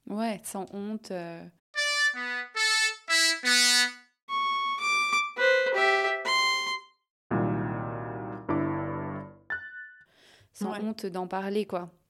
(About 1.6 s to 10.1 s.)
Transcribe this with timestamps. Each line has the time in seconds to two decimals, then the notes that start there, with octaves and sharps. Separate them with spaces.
1.77 D5
2.15 B3
2.57 A4
3.09 E4
3.45 B3
4.29 C#6
4.80 D6
5.37 B4 C5
5.74 G4 E5
6.25 C6
7.31 C2 A#2 D#3 F#3 G3
8.48 G1 G2 E4 D6
9.50 F#6 A6